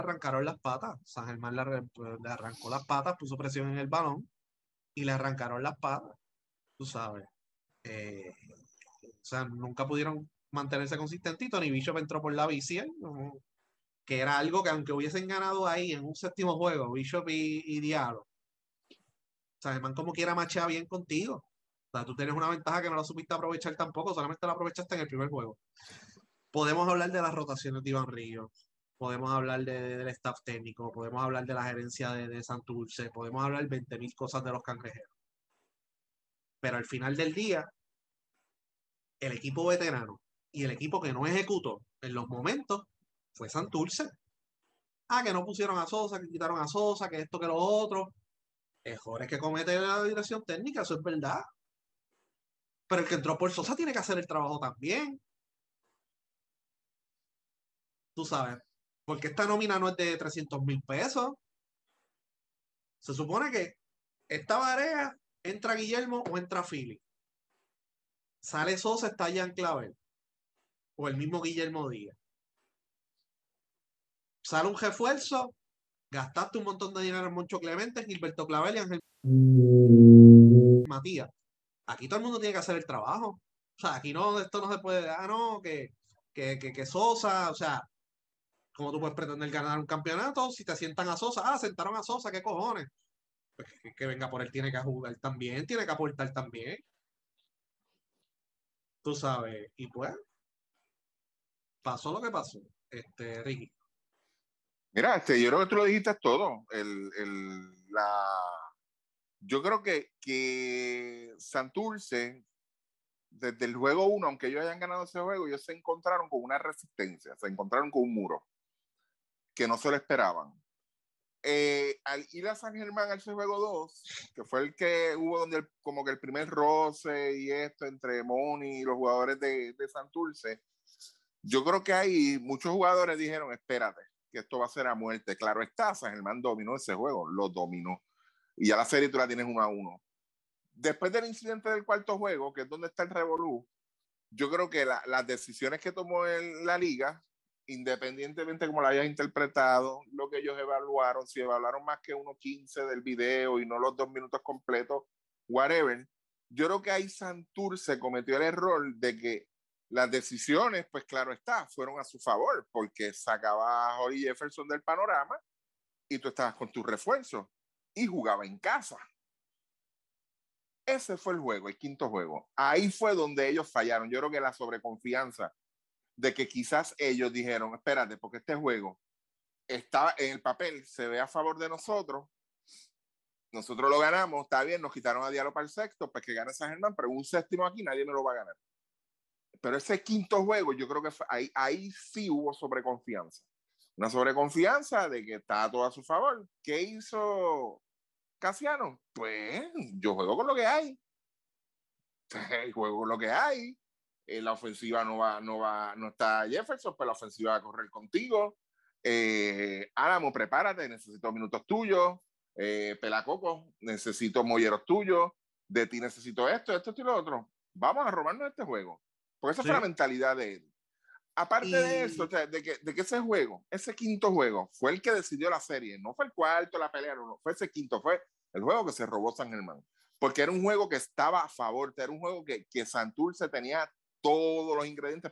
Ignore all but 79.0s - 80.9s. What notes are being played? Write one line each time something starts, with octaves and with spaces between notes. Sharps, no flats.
C3
B2
A#2
B2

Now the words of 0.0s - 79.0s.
arrancaron las patas. San Germán le, pues, arrancó las patas, puso presión en el balón y le arrancaron las patas, tú sabes. Eh, o sea, nunca pudieron mantenerse consistentes y Bishop entró por la bici, ¿eh? que era algo que aunque hubiesen ganado ahí en un séptimo juego, Bishop y, y Diablo, San Germán como quiera machea bien contigo. O sea, tú tienes una ventaja que no la supiste aprovechar tampoco, solamente la aprovechaste en el primer juego podemos hablar de las rotaciones de Iván Río, podemos hablar del staff técnico, podemos hablar de la gerencia de, de Santurce, podemos hablar 20.000 cosas de los cangrejeros. Pero al final del día, el equipo veterano y el equipo que no ejecutó en los momentos fue Santurce. Ah, que no pusieron a Sosa, que quitaron a Sosa, que esto, que lo otro. Errores que comete la dirección técnica, eso es verdad. Pero el que entró por Sosa tiene que hacer el trabajo también tú sabes, porque esta nómina no es de 300 mil pesos. Se supone que esta Varea entra Guillermo o entra Philly. Sale Sosa, está en Clavel. O el mismo Guillermo Díaz. Sale un refuerzo, gastaste un montón de dinero en Moncho Clemente, Gilberto Clavel y Ángel